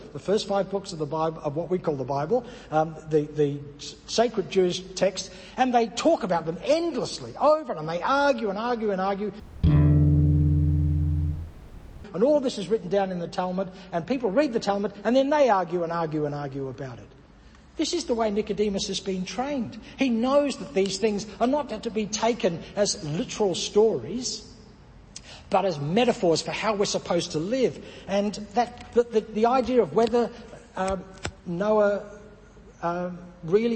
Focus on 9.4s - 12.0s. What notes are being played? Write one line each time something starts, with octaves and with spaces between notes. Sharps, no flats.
E2 D3